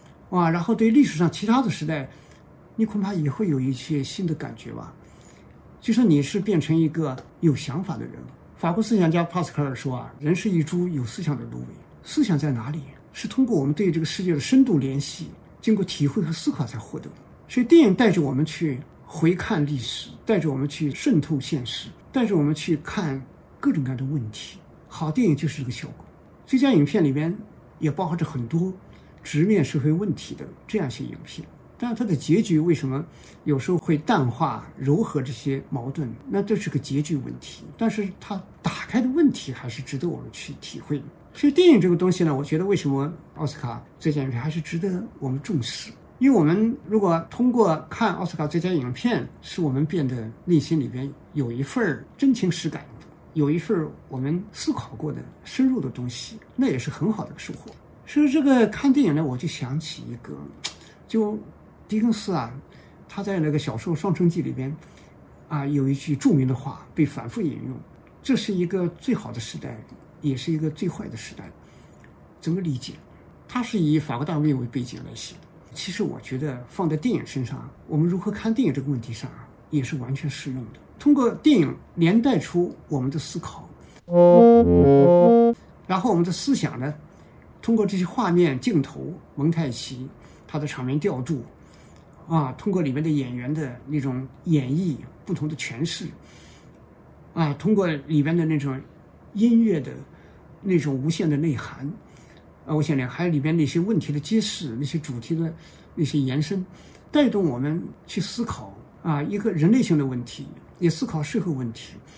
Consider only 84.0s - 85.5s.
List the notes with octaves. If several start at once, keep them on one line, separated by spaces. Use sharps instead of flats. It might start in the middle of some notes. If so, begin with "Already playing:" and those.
F3
A#3
F2
C#3
F3
A#3